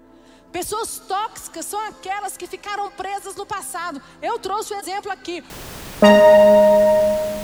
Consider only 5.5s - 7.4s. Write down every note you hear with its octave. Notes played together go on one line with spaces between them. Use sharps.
G#3 D#5 A#5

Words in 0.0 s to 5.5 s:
Pessoas tóxicas são aquelas que ficaram presas no passado. Eu trouxe o um exemplo aqui.